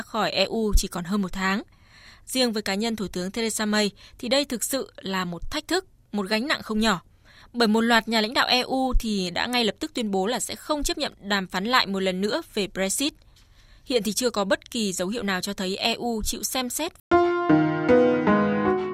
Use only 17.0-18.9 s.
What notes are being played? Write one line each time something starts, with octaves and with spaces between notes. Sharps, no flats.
F4
D#3
B3
G#3
F#4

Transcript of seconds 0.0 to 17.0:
khỏi EU chỉ còn hơn một tháng. Riêng với cá nhân Thủ tướng Theresa May thì đây thực sự là một thách thức, một gánh nặng không nhỏ. Bởi một loạt nhà lãnh đạo EU thì đã ngay lập tức tuyên bố là sẽ không chấp nhận đàm phán lại một lần nữa về Brexit. Hiện thì chưa có bất kỳ dấu hiệu nào cho thấy EU chịu xem xét